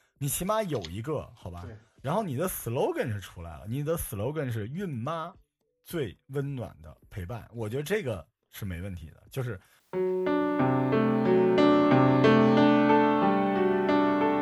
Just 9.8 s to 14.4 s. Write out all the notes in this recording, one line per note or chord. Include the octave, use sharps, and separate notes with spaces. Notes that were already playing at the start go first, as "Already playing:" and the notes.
F#3
D4
C3
A3
F#3
D4
C3
A3
D4
A4
G3
F#4
D4
A4